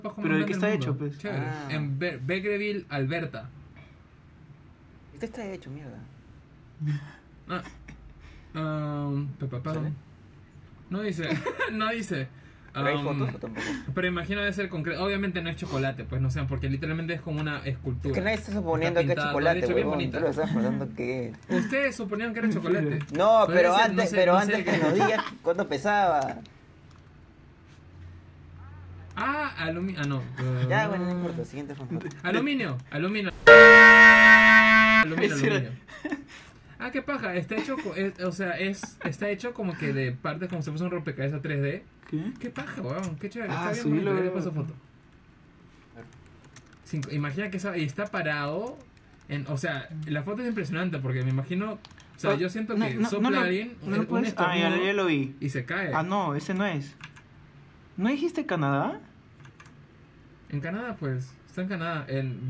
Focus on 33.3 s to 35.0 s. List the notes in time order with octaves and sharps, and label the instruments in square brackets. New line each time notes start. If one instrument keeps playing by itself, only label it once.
[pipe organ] A3 [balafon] A#4 D5 [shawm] A#5 [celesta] F6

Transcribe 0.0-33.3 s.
Pascua ¿Pero más de qué está del mundo. hecho, pues? Chévere. Ah. En Be- Beckerville, Alberta. Este está hecho, mierda. Ah. Um, pa, pa, pa. ¿Sale? No dice, no dice. ¿Pero hay Um, fotos o tampoco? Pero imagino debe ser concreto. Obviamente no es chocolate, pues no sé, porque literalmente es como una escultura. Es que nadie está suponiendo que es chocolate, huevón. Tú lo estás que. Ustedes suponían que era chocolate. No, pero ser, antes, no sé, pero no antes que qué- nos digas cuánto pesaba. Ah, aluminio. Ah, no. Ya, bueno, no importa. Siguiente fanfact. Aluminio, aluminio,